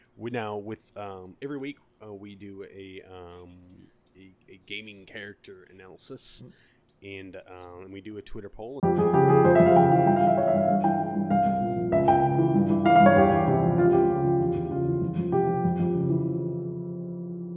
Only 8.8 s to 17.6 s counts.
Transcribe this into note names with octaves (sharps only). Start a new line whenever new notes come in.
F2 G4
F2 G#4
C#3 G4
F3 G#4
F2 C5
E5
F2
F5
C#3 G5
E3 F5
G2 G5
F5
E3
E5
E3 C#5
E5
G2 F5
G2 F5
E3 G5
E3
G2
C2 F5
C2
A#2
F3
C#2 E5
C#2 G5
C#3
E3
G2
E3
E3 F5
F5
G2
C#5
E2 G4
E2
C3
F3
C#2 F4
C#2 G4
C#3
F3
E2
E2
C#3 F4
E3
F2
F2
C3 G4
F3
F2
F2
C#3
E3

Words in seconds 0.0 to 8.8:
we now with um, every week uh, we do a, um, a, a gaming character analysis, and um, and we do a Twitter poll.